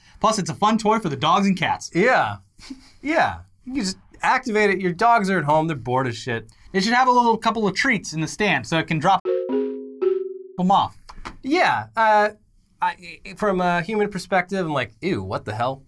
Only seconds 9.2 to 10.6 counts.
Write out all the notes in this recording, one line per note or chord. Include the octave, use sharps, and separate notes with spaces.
F#4 A#4 C5
C4 G#4
F#4 G4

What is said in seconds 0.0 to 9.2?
Plus, it's a fun toy for the dogs and cats. Yeah. Yeah. You just activate it. Your dogs are at home. They're bored as shit. It should have a little couple of treats in the stand so it can drop